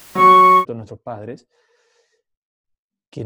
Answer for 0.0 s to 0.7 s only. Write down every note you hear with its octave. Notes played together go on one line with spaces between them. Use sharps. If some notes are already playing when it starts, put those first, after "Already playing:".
F#3 C#6